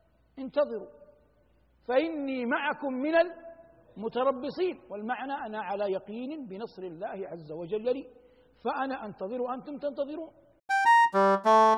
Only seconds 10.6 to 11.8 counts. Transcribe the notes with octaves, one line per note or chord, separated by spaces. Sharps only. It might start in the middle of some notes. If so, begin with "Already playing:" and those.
G5
A#5
G3
A3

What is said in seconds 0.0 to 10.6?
انتظروا فإني معكم من متربصين. والمعنى أنا على يقين بنصر الله عز وجل لي فأنا أنتظر وأنتم تنتظرون.